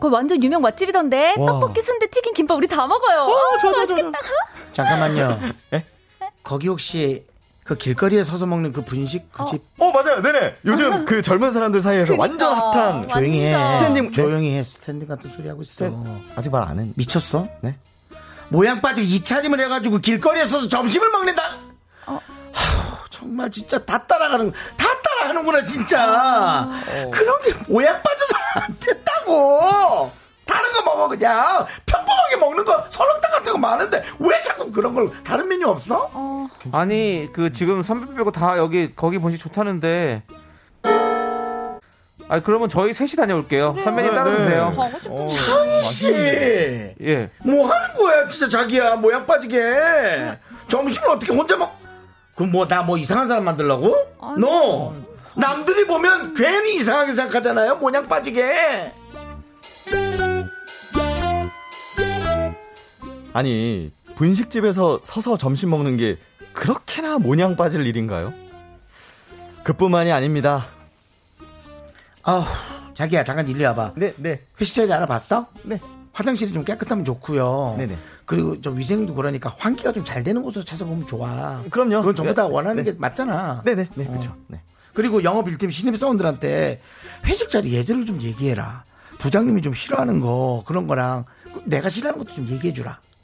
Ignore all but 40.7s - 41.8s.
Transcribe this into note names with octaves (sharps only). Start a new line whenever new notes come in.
A#3 B3 D4 G#4 A4 D#5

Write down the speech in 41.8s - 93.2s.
아 그러면 저희 셋이 다녀올게요. 선배님 네, 따라주세요. 네. 가고 싶은데. 창희 씨, 예. 뭐 하는 거야 진짜 자기야 모양 빠지게 점심을 어떻게 혼자 먹? 그럼 뭐 나 뭐 이상한 사람 만들라고? 너 남들이 보면 괜히 이상하게 생각하잖아요 모양 빠지게. 아니, 분식집에서 서서 점심 먹는 게 그렇게나 모냥 빠질 일인가요? 그뿐만이 아닙니다. 아우 자기야 잠깐 일리 와봐. 네, 네. 회식 자리 알아봤어? 네. 화장실이 좀 깨끗하면 좋고요. 네네. 그리고 좀 위생도 그러니까 환기가 좀 잘 되는 곳으로 찾아보면 좋아. 그럼요. 그건 전부 다 네. 원하는 네. 게 맞잖아. 네네, 네, 어. 그렇죠. 네. 그리고 영업 1팀 신입 사원들한테 회식 자리 예절을 좀 얘기해라. 부장님이 좀 싫어하는 거 그런 거랑 내가 싫어하는 것도 좀 얘기해 주라.